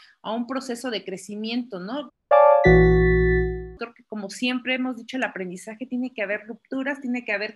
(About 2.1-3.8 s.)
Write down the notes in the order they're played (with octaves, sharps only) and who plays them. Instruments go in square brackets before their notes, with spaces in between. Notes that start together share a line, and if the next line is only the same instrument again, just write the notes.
[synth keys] C#5 D5 F5 G#5 A5 D6
A#1 E3 F#4 A6 B6